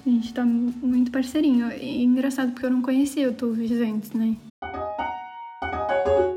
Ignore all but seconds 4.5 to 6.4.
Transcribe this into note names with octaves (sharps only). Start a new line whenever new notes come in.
F#5
D#5 G#5
F#5 A#5
F#5
D#5 G#5
C#5 F#5
G#4 C#5
F#4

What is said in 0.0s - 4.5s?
A gente tá muito parceirinho. E engraçado porque eu não conhecia o Tuvis antes, né?